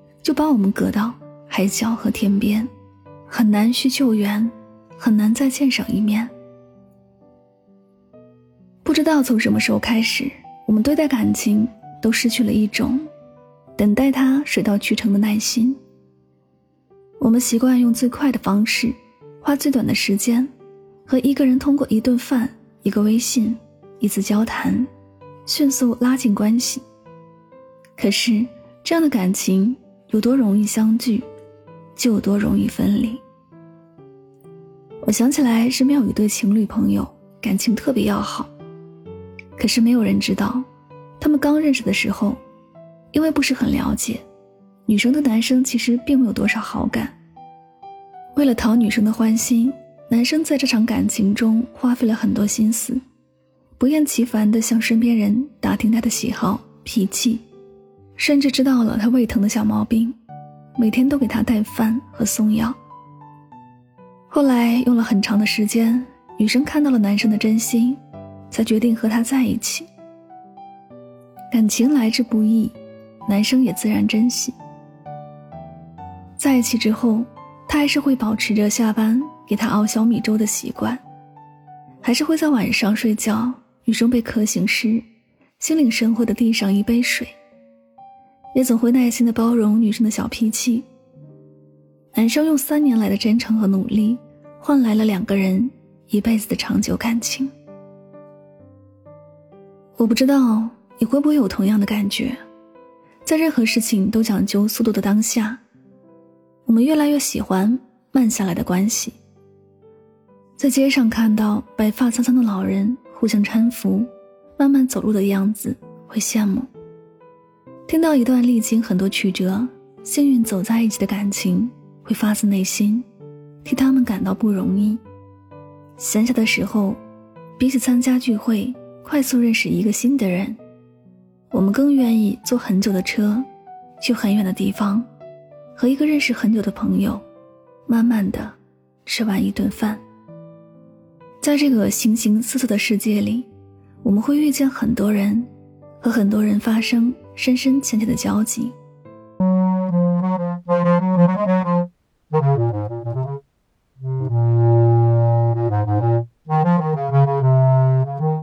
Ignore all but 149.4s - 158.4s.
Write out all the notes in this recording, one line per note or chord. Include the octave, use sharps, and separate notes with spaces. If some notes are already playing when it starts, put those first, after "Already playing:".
Already playing: F#3
F3
F#3
F3
F3
F3
F#3
F3
F#3
G#3
F#3
F3
D#3
C#3
A#2
G#2
A#2
A#2
C3
C#3
C3
G#2
A#2
A#2
G#2
G#2
A#2
D#3
F3
D#3
C#3
C#3
C#3
C3
C#3
D#3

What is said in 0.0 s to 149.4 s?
就把我们隔到海角和天边，很难续旧缘，很难再见上一面。不知道从什么时候开始，我们对待感情都失去了一种等待它水到渠成的耐心。我们习惯用最快的方式，花最短的时间，和一个人通过一顿饭、一个微信。一次交谈，迅速拉近关系。可是，这样的感情有多容易相聚，就有多容易分离。我想起来，身边有一对情侣朋友，感情特别要好。可是没有人知道，他们刚认识的时候，因为不是很了解，女生对男生其实并没有多少好感。为了讨女生的欢心，男生在这场感情中花费了很多心思。不厌其烦地向身边人打听他的喜好、脾气，甚至知道了他胃疼的小毛病，每天都给他带饭和送药。后来用了很长的时间，女生看到了男生的真心，才决定和他在一起。感情来之不易，男生也自然珍惜。在一起之后，他还是会保持着下班给他熬小米粥的习惯，还是会在晚上睡觉。女生被渴醒时，心领神会的递上一杯水，也总会耐心的包容女生的小脾气。男生用三年来的真诚和努力，换来了两个人一辈子的长久感情。我不知道你会不会有同样的感觉，在任何事情都讲究速度的当下，我们越来越喜欢慢下来的关系。在街上看到白发苍苍的老人。互相搀扶，慢慢走路的样子，会羡慕；听到一段历经很多曲折、幸运走在一起的感情，会发自内心替他们感到不容易。闲暇的时候，比起参加聚会，快速认识一个新的人，我们更愿意坐很久的车，去很远的地方，和一个认识很久的朋友，慢慢的吃完一顿饭。在这个形形色色的世界里，我们会遇见很多人，和很多人发生深深浅浅的交集。